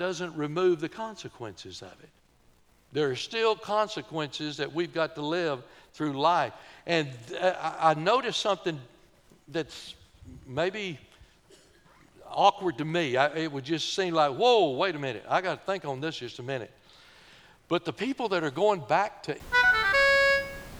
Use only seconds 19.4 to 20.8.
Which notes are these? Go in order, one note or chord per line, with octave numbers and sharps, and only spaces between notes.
B4
F#5
A4
G4
C#5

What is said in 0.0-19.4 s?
doesn't remove the consequences of it. There are still consequences that we've got to live through life. And uh, I noticed something that's maybe awkward to me. I, it would just seem like, whoa, wait a minute. I got to think on this just a minute. But the people that are going back to